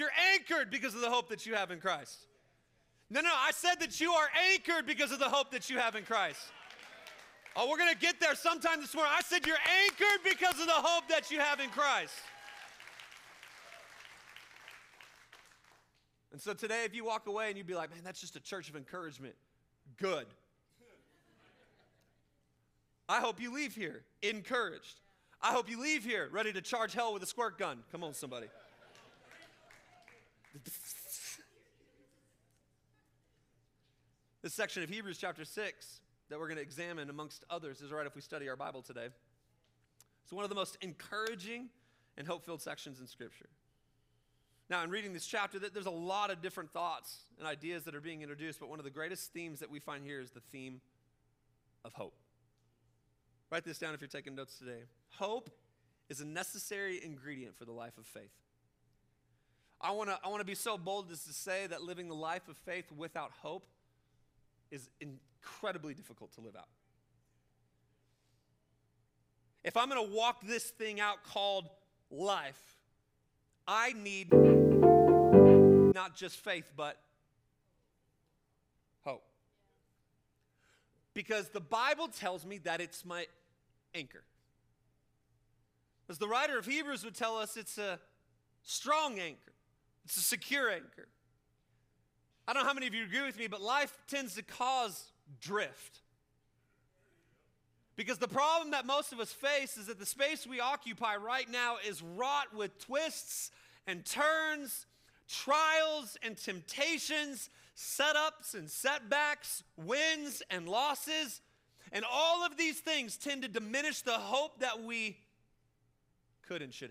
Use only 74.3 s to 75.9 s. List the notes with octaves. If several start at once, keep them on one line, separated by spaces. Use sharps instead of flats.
E2 D3 A3 G4 B4
G4
F4 A4
F4 A4
G2 D3 G3 B3 G4 B4